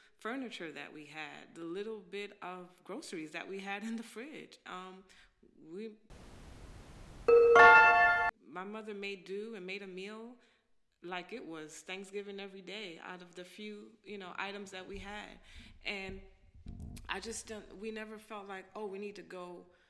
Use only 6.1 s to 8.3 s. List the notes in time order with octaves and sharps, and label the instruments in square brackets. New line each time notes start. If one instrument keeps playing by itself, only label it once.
[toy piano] A#4
[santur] F5 A5 [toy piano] C#6